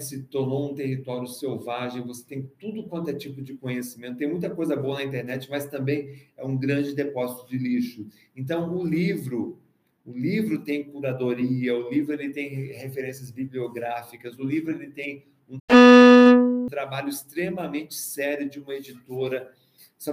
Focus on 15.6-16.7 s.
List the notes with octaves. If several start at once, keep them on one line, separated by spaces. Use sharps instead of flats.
B3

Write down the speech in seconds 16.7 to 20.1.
trabalho extremamente sério de uma editora. Só